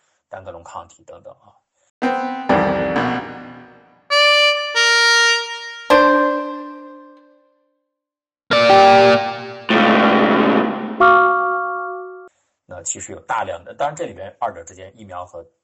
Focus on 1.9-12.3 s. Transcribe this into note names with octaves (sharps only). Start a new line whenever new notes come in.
B3 C4
C2 F2 D#3 E3 G3
A#1 B2
D5
A#4
D4 C5
A#3 D5
G4
C#2 A2
F#4 F5 C#6 D6 F6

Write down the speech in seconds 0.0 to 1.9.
单克隆抗体等等啊。